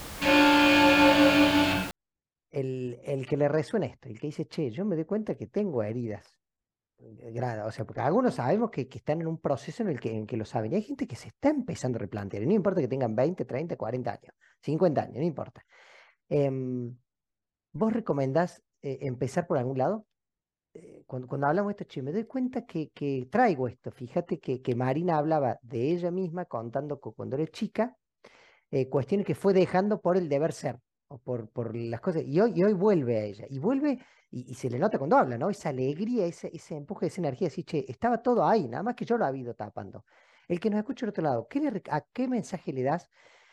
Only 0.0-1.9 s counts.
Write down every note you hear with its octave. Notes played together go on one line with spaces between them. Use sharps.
F#2 D4 F4 C#5 A5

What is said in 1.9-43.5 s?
El, el que le resuena esto, el que dice, che, yo me doy cuenta que tengo heridas. O sea, porque algunos sabemos que, que, están en un proceso en el que, en que lo saben. Y hay gente que se está empezando a replantear. Y no importa que tengan 20, 30, 40 años, 50 años, no importa. Em, ¿Vos recomendás eh, empezar por algún lado? Eh, cuando, hablamos de esto, che, me doy cuenta que, traigo esto. Fíjate que, que, Marina hablaba de ella misma contando cuando era chica, eh, cuestiones que fue dejando por el deber ser, o por, las cosas. Y hoy, y hoy vuelve a ella. Y vuelve, y, se le nota cuando habla, ¿no? Esa alegría, ese, ese empuje, esa energía, así, che, estaba todo ahí, nada más que yo lo había ido tapando. El que nos escucha al otro lado, ¿qué ¿a qué mensaje le das?